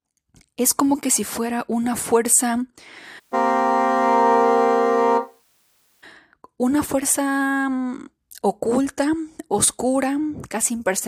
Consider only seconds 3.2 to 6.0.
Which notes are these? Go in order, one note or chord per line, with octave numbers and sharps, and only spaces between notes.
A#3 C4 G4 A#4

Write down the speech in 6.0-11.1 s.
una fuerza mm, oculta, oscura, casi